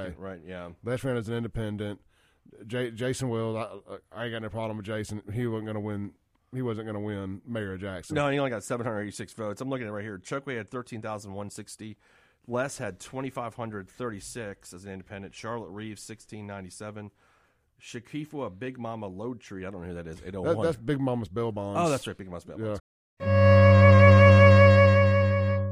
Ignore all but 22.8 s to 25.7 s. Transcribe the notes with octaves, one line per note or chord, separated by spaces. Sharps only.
G2 C#5